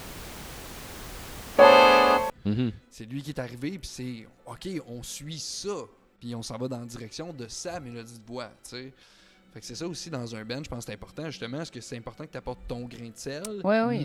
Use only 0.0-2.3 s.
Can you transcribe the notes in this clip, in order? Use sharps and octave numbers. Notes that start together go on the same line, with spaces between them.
A3 B3 D4 G#4 C5 C#5 A5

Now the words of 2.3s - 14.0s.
Mhm. C'est lui qui est arrivé, puis c'est, OK, on suit ça, puis on s'en va dans la direction de sa mélodie de voix, tu sais. Fait que c'est ça aussi dans un band, je pense que c'est important, justement, parce que c'est important que tu apportes ton grain de sel, Ouais, oui.